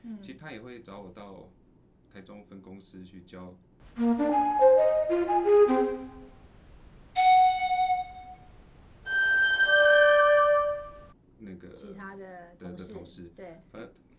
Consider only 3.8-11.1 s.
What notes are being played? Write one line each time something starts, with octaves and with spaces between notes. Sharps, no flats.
A#3
D4
G#5
C5
D#5
F4
G#5
G#4
C4
F#5
G6
D5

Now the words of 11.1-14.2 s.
那个其他的的同事，对，反正